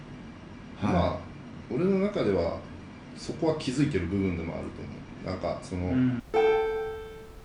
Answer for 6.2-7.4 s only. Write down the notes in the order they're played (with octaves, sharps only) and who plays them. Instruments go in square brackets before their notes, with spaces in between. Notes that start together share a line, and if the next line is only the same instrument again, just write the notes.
[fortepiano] A4 G5